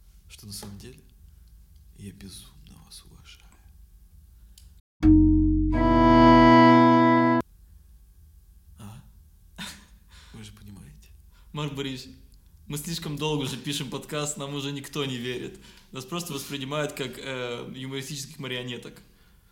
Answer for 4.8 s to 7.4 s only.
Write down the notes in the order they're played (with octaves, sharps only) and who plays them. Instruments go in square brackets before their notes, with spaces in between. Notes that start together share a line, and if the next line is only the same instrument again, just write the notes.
[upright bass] F#1 D#4
[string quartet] B2 E4